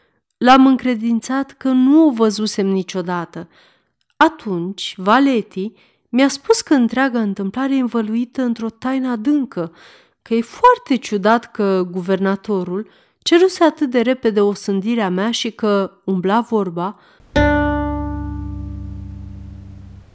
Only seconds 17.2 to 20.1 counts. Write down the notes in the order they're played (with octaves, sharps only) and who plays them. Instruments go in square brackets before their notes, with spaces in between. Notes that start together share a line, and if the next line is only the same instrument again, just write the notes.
[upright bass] C#2 G2 [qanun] D4